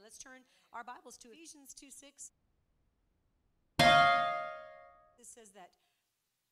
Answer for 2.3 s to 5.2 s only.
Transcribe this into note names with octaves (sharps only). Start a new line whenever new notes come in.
C#5 D#5 F5